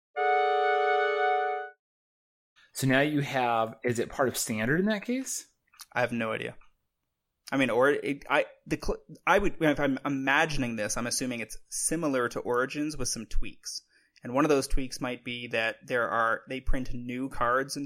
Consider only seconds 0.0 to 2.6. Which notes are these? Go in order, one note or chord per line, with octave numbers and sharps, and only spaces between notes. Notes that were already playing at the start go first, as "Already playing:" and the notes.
G#4 A4 D5 F#5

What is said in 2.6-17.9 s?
so now you have is it part of standard in that case? I have no idea. I mean, or it, I the I would if I'm imagining this, I'm assuming it's similar to Origins with some tweaks. And one of those tweaks might be that there are they print new cards in